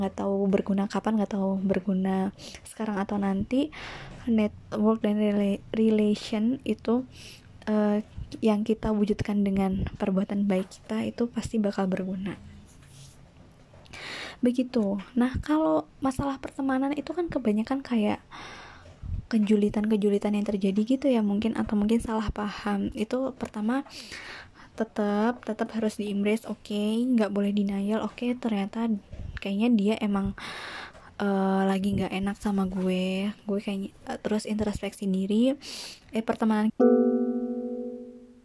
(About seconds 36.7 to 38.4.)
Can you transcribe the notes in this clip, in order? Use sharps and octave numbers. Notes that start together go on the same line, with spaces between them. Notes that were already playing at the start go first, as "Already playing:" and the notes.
A#3 B3 G4 A4 B4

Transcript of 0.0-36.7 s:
nggak tahu berguna kapan nggak tahu berguna sekarang atau nanti. Network dan rela relation itu uh, yang kita wujudkan dengan perbuatan baik kita itu pasti bakal berguna begitu. Nah kalau masalah pertemanan itu kan kebanyakan kayak kejulitan-kejulitan yang terjadi gitu ya mungkin atau mungkin salah paham. Itu pertama tetap tetap harus diimbrace oke okay, nggak boleh denial oke okay, ternyata kayaknya dia emang uh, lagi nggak enak sama gue gue kayaknya uh, terus introspeksi diri. Eh pertemanan